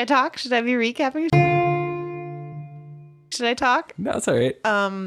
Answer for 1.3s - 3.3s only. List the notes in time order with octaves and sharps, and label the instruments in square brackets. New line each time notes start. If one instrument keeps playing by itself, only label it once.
[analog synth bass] D3 [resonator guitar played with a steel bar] F4